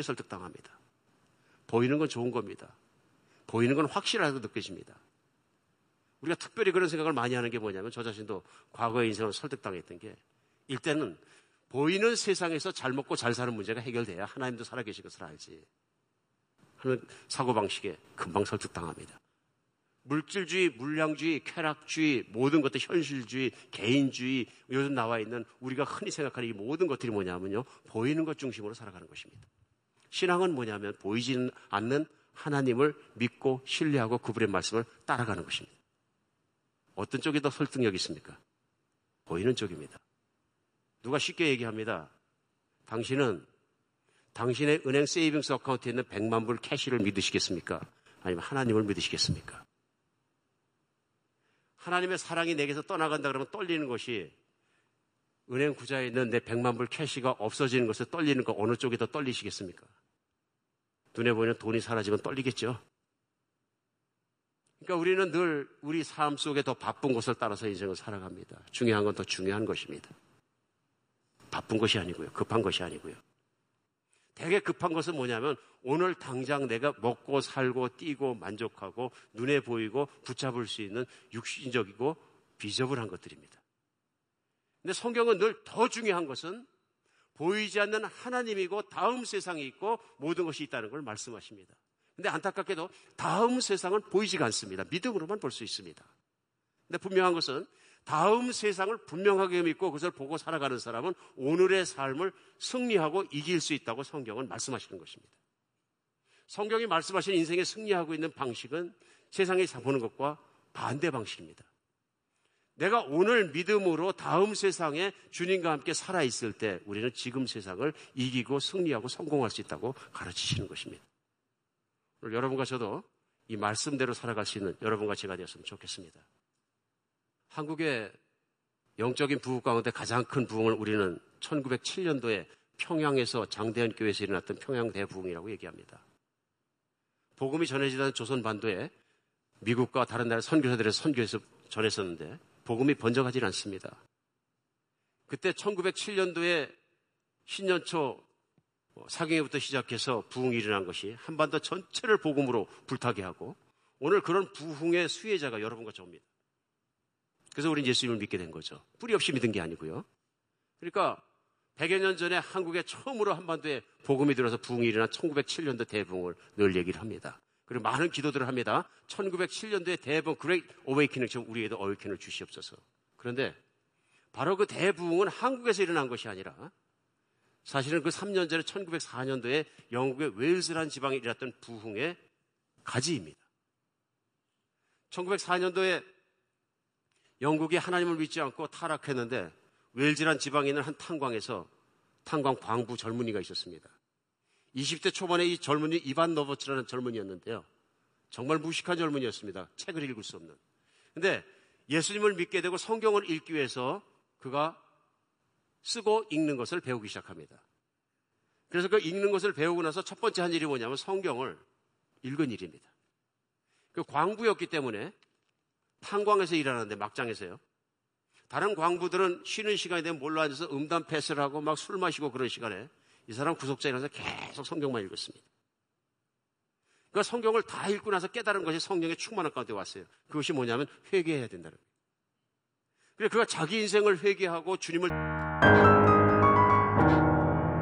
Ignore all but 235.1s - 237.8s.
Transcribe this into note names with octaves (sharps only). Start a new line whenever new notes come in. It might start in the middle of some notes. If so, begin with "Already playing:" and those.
Already playing: D#2 D#3
G#1 G2 D#3 G#3 G6
G6
E6
D#6
D#6
C#6
B5
C#6
E1 E2 D#3